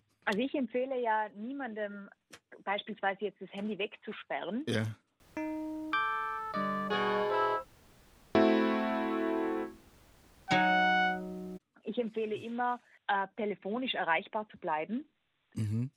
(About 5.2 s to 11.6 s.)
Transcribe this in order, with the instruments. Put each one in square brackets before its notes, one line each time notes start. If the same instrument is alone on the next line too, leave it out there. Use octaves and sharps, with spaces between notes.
[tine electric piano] D#4
[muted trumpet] A4 [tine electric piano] D6 G6
[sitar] D3 [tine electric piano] G3 D#5 [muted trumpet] D5
[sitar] B2 G#4 [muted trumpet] F#4
[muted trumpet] E4 [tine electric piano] C5 E6
[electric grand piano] A3 C4 E4 F#4
[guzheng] F#3 D#4 G#5 [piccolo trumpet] F#5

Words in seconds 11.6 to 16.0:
Ich empfehle immer, äh, telefonisch erreichbar zu bleiben. Mhm.